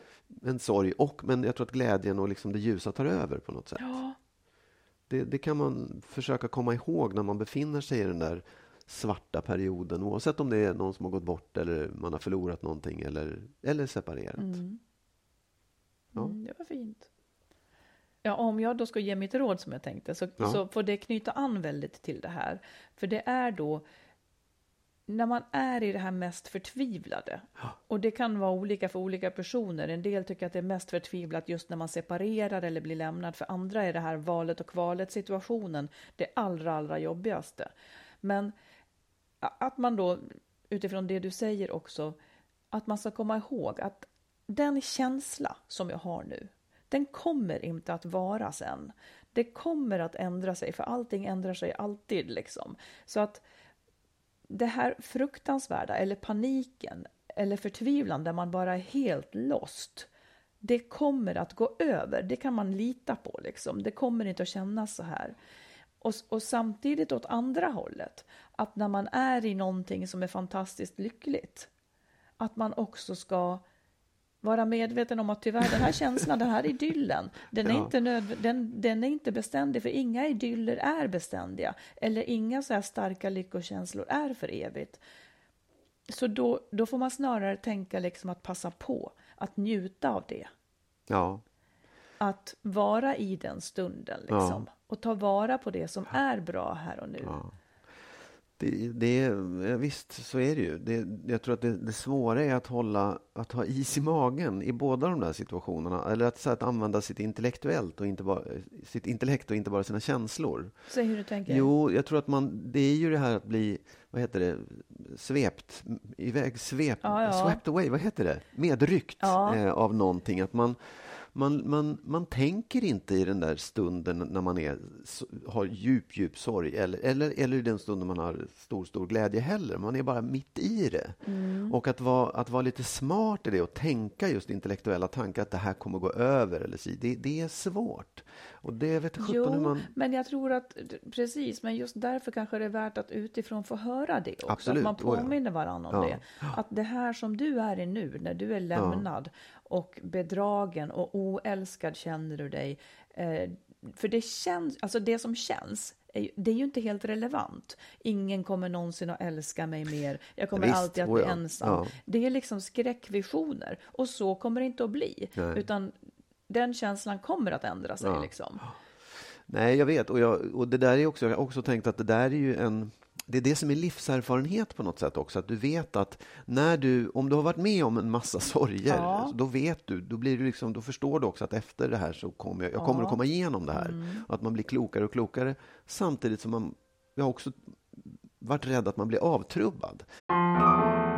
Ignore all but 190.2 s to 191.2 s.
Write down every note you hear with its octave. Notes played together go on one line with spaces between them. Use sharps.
F3 C6
E2
D#6
D6
A3